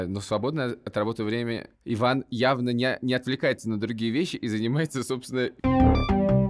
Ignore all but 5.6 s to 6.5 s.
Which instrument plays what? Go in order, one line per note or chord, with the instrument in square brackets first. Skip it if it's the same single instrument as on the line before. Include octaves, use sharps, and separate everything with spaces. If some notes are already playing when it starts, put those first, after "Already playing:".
[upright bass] F1 [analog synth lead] C4
[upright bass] D1
[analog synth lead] D6
[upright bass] E2 [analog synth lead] G3
[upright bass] C2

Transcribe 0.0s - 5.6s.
но в свободное от работы время Иван явно не, не отвлекается на другие вещи и занимается, собственно,